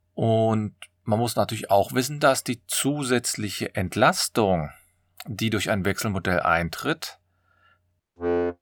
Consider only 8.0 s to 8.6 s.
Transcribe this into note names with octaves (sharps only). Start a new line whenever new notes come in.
F2